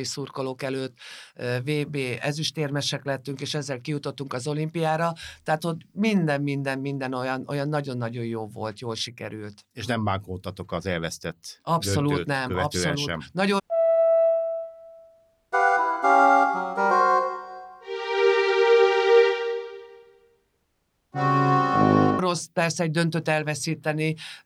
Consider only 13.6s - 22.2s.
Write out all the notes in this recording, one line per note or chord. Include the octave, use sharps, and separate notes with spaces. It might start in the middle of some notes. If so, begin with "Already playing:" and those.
E5
G4 B4 F5 F#5
E4
C#4 G4 F5
F#3
G3 A#4
F#4 C5
G4 A#4
C#3 G3 C4 F#4
G#1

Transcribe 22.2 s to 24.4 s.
rossz persze egy döntőt elveszíteni,